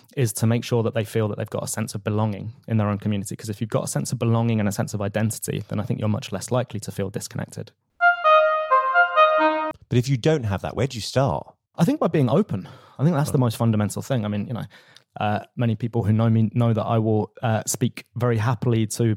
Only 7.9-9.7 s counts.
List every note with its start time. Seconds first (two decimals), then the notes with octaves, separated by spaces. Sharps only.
8.02 F5
8.24 D#5
8.71 C5
8.94 F5
9.17 D#5
9.40 D#4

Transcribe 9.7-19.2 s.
But if you don't have that, where do you start? I think by being open. I think that's the most fundamental thing. I mean, you know, uh, many people who know me know that I will uh, speak very happily to